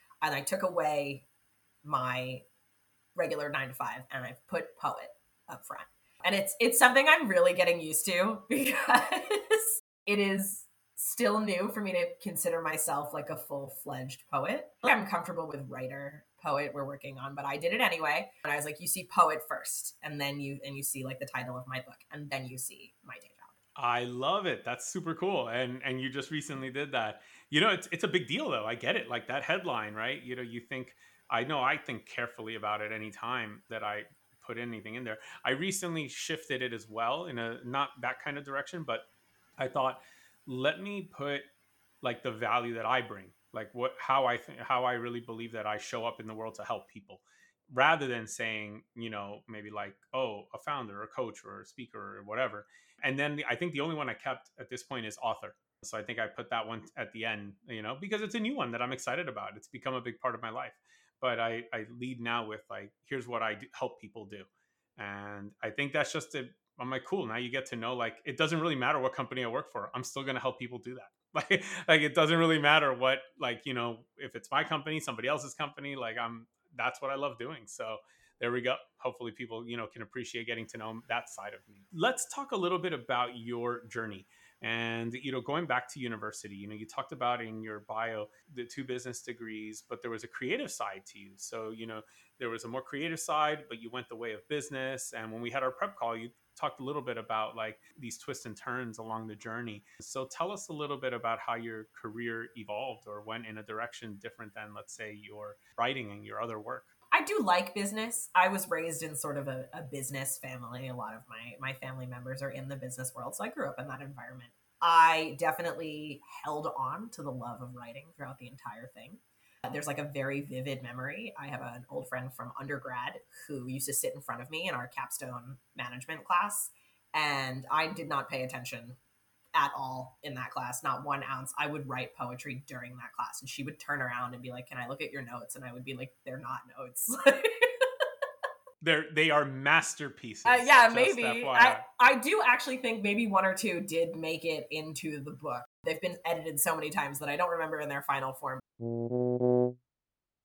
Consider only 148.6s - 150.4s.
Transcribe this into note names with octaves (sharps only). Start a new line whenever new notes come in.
A#2
B2
B2